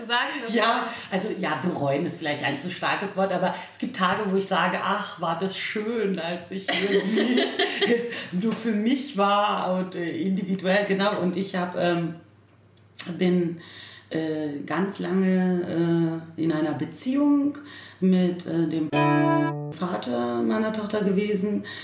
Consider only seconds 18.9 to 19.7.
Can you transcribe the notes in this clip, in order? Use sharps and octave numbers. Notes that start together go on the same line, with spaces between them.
D3 D4 E4 D#5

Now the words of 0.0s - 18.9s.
sagen. Ja, also ja, bereuen ist vielleicht ein zu starkes Wort, aber es gibt Tage, wo ich sage, ach, war das schön, als ich irgendwie nur für mich war und äh, individuell, genau. Und ich habe ähm, bin äh, ganz lange äh, in einer Beziehung mit äh, dem